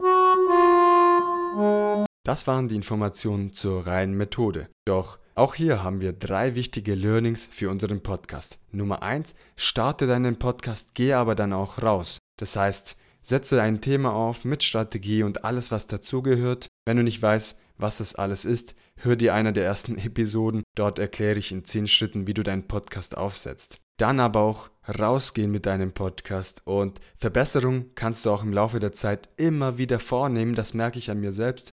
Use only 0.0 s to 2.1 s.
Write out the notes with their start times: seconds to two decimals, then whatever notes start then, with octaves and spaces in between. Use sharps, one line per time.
0.01 F#4
0.48 F4
1.54 G#3